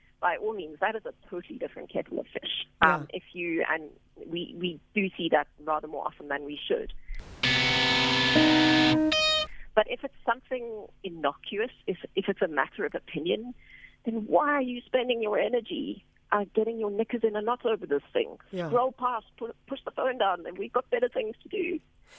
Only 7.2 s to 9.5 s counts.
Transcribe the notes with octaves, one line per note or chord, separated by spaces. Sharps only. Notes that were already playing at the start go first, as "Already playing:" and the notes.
C3 B3
D#4
D#5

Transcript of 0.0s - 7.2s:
by all means, that is a totally different kettle of fish. Yeah. Um, if you and we we do see that rather more often than we should.